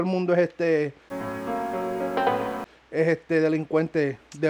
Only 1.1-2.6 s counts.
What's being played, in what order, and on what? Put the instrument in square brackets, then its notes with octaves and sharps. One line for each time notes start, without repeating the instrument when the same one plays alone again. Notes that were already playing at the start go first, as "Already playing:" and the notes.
Already playing: [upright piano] A2 F#3 C#4
A2
A#3
F#3
C#4
[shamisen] C4
[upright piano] A2 [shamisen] B3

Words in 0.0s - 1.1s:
el mundo es este,